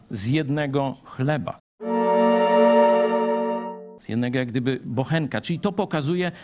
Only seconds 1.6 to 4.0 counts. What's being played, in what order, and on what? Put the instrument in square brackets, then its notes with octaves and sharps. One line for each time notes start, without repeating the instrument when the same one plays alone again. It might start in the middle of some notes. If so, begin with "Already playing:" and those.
[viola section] F#3 A#3 A4 D5 A#5